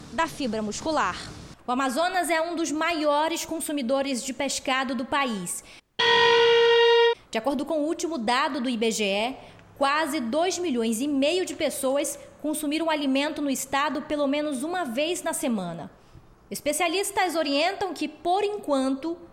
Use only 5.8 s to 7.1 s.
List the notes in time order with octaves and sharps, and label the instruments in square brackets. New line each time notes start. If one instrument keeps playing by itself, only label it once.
[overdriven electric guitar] A#4 B5